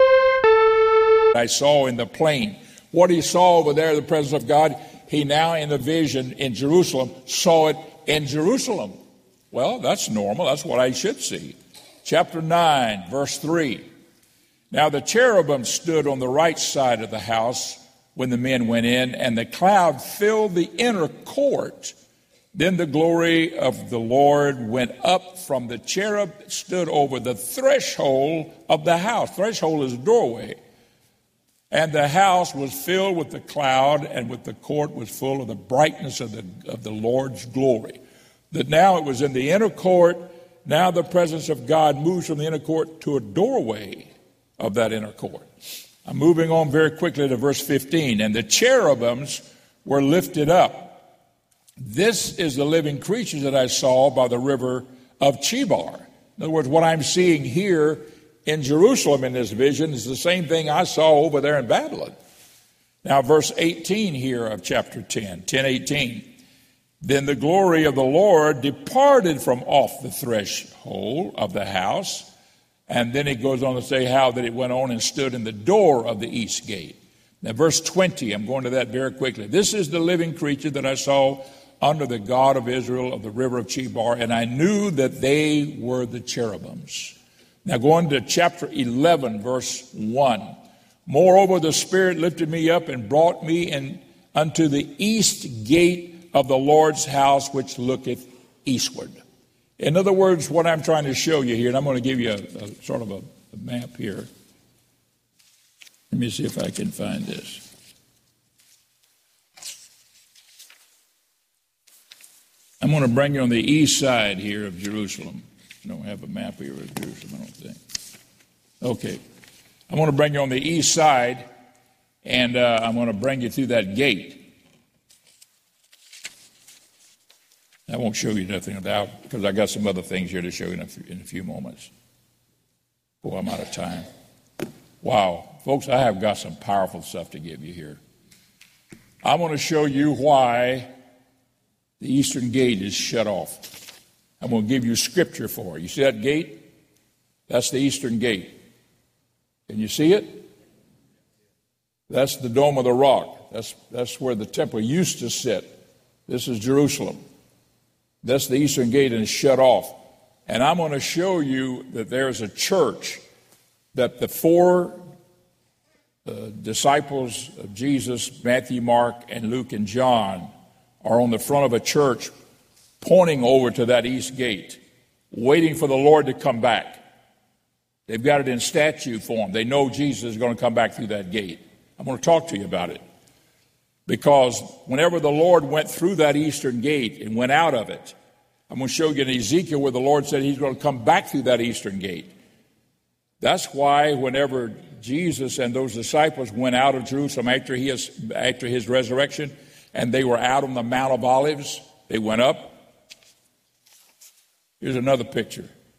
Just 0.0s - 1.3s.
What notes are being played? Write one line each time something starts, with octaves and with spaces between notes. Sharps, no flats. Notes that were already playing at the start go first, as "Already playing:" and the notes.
Already playing: C5
A4